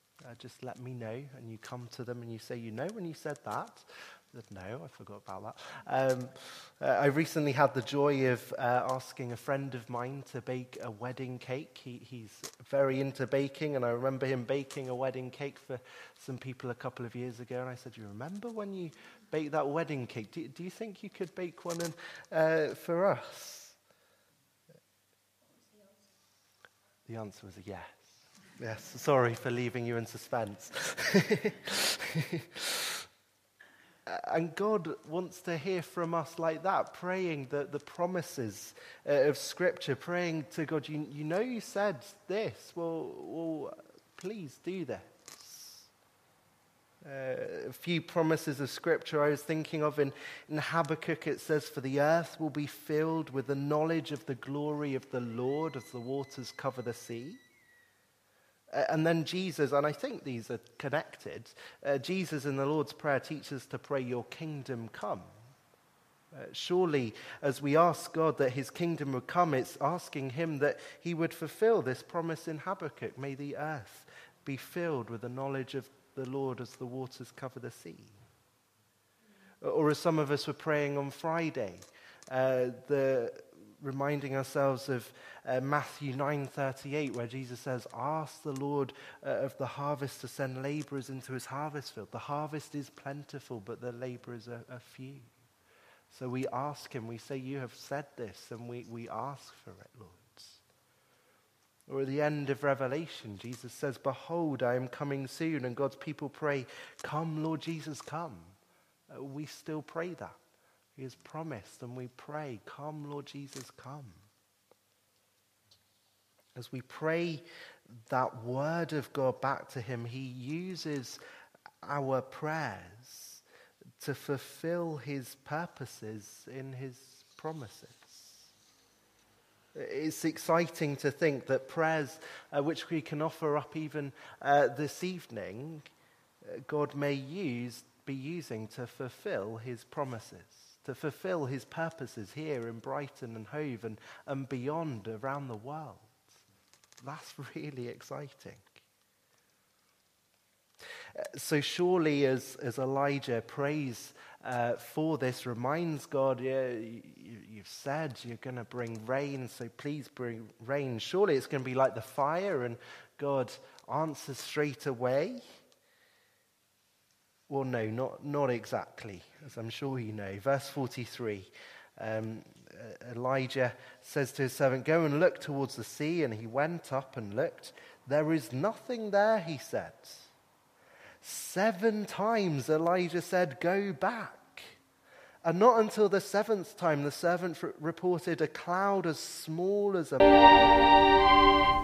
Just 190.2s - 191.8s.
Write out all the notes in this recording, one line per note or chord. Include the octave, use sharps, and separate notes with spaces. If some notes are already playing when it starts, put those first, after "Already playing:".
Already playing: A#3 D4 G4
A#5
D4 G4 A#5
C6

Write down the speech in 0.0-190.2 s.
uh, just let me know. And you come to them and you say, you know, when you said that, no, I forgot about that. Um, uh, I recently had the joy of uh, asking a friend of mine to bake a wedding cake. He, he's very into baking, and I remember him baking a wedding cake for some people a couple of years ago. And I said, "You remember when you baked that wedding cake? Do, do you think you could bake one in, uh, for us?" The answer was a yes. Yes, sorry for leaving you in suspense. And God wants to hear from us like that, praying the, the promises uh, of Scripture, praying to God, you, you know you said this, well, well please do this. Uh, a few promises of Scripture I was thinking of in, in Habakkuk, it says, For the earth will be filled with the knowledge of the glory of the Lord as the waters cover the sea. And then Jesus, and I think these are connected, uh, Jesus in the Lord's Prayer teaches to pray, Your kingdom come. Uh, surely, as we ask God that his kingdom would come, it's asking him that he would fulfill this promise in Habakkuk. May the earth be filled with the knowledge of the Lord as the waters cover the sea. Or as some of us were praying on Friday, uh, the reminding ourselves of uh, Matthew 9:38 where Jesus says ask the Lord uh, of the harvest to send laborers into his harvest field the harvest is plentiful but the laborers are, are few so we ask him we say you have said this and we, we ask for it Lord or at the end of Revelation, Jesus says, Behold, I am coming soon. And God's people pray, Come, Lord Jesus, come. Uh, we still pray that. He has promised, and we pray, Come, Lord Jesus, come. As we pray that word of God back to Him, He uses our prayers to fulfill His purposes in His promises. It's exciting to think that prayers uh, which we can offer up even uh, this evening, uh, God may use, be using to fulfill His promises to fulfill his purposes here in Brighton and Hove and, and beyond around the world. That's really exciting. So, surely, as, as Elijah prays uh, for this, reminds God, yeah, you, you've said you're going to bring rain, so please bring rain. Surely it's going to be like the fire, and God answers straight away. Well, no, not, not exactly, as I'm sure you know. Verse 43 um, Elijah says to his servant, Go and look towards the sea. And he went up and looked. There is nothing there, he said. Seven times Elijah said, Go back. And not until the seventh time the servant reported, A cloud as small as a